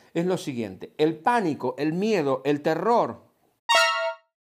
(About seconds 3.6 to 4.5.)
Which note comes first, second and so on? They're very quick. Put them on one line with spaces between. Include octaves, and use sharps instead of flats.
A#5 C#6 E5 F6